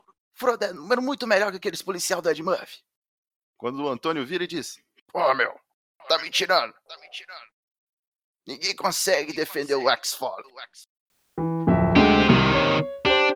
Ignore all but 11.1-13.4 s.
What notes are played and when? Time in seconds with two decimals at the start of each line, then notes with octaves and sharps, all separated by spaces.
11.38 E3
11.67 D1 F2 E5
11.96 D2 D3 G#3 C4 G4
12.29 C2 C3 D#3
12.54 C#5
13.05 D4 G4 C5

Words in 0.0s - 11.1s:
Frodo é número muito melhor que aqueles policial do Ed Murphy. Quando o Antônio vira e diz: Pô, meu, tá me tirando. Ninguém consegue defender o X-Fall.